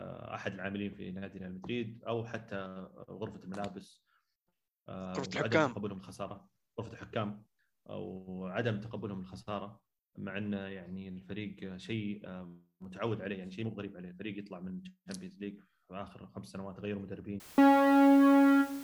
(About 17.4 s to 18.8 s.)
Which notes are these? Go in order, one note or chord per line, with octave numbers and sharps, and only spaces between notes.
C#4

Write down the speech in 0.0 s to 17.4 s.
أحد العاملين في نادي ريال مدريد أو حتى غرفة الملابس وعدم الحكام. تقبلهم الخسارة. غرفة الحكام أو عدم تقبلهم الخسارة مع انه يعني الفريق شيء متعود عليه يعني شيء مو غريب عليه. الفريق يطلع من ال Champions League في آخر خمس سنوات غيروا مدربين